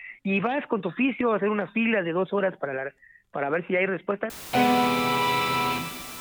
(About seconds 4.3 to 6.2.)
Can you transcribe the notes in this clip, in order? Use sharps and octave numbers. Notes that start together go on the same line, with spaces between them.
E2 C3 G#3 B3 F#5 B5 D6 E6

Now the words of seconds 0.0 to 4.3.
Y vas con tu oficio a hacer una fila de dos horas para la, para ver si hay respuesta.